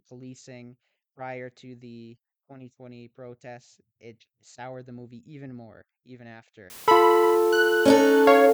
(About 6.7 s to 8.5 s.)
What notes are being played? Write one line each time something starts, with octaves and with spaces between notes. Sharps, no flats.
F4 A4 B5
F#6
C#4 D#4 A4
C#5 F5